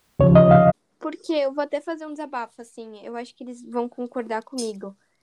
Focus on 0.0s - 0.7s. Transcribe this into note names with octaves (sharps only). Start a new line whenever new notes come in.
D#2 C#3 F3 C#5
D#5
F5